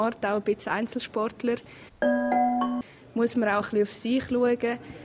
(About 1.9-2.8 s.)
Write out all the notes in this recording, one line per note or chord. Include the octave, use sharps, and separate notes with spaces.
B3 D5
F#5
C#6